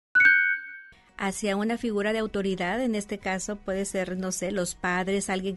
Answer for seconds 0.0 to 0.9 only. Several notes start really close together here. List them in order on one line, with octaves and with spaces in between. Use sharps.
F#6 C#7 G6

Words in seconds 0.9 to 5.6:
Hacia una figura de autoridad, en este caso puede ser, no sé, los padres, alguien